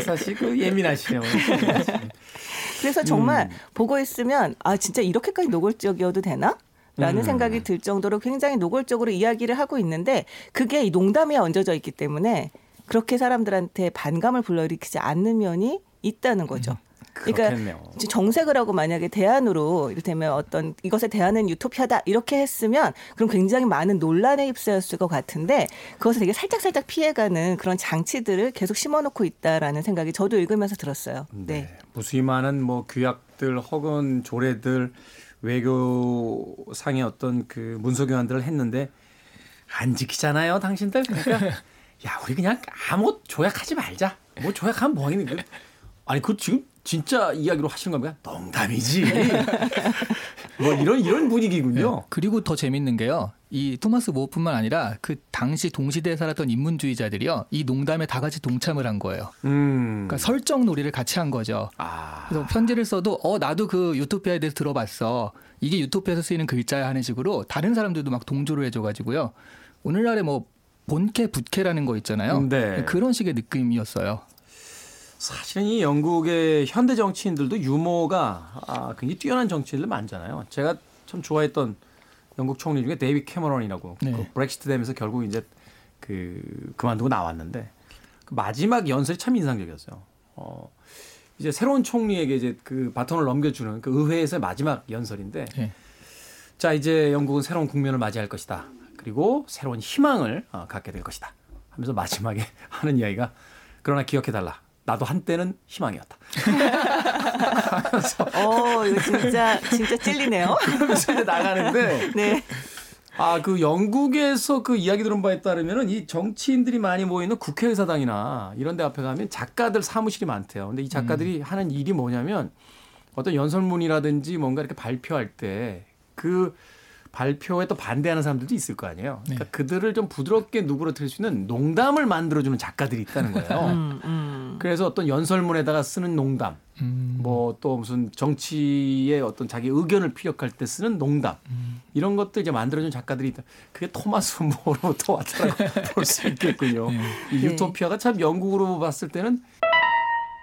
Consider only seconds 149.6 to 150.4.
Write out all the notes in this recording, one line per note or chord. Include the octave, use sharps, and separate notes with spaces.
E5
B5
A#5